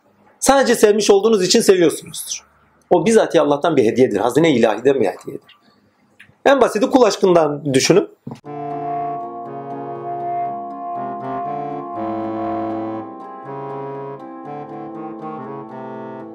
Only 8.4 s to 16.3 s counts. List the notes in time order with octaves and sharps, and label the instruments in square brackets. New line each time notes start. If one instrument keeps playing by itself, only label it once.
[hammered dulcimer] A#2 [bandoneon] D3
[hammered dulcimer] F3 A#3 C#4
A#2
F3 A#3 C#4
[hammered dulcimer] A#2 [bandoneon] C#3
[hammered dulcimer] F3 A#3 C#4
A#2
F3 A#3 C#4
G#3
C#4 F4
[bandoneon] C3 [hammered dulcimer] G#3
[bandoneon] C3 [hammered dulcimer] C#4 F4
[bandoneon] D3 [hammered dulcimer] G#3
[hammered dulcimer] C#4 F4
[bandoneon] A2 [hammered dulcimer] G#3
[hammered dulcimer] C#4 F4
G3
C4 E4 G#4
G3
C4 E4 G#4
[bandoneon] C#3 [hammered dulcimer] G3
[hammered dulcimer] C4 E4 G#4
G3
C4 E4 G#4
[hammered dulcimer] A2 [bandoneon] D3
[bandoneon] D3 [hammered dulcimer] E3 A3
[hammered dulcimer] A2 [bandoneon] D#3
[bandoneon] D#3 [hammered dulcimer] E3 A3
[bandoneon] C3
[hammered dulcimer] A2 [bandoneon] C#3
[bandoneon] C3 [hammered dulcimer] E3 A3
[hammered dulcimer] A2
E3